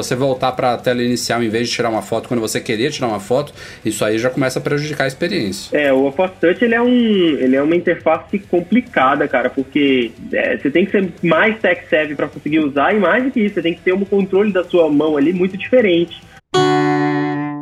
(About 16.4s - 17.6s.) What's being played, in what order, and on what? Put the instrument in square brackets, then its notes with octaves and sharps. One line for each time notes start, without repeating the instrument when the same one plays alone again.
[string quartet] D3 [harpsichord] F#4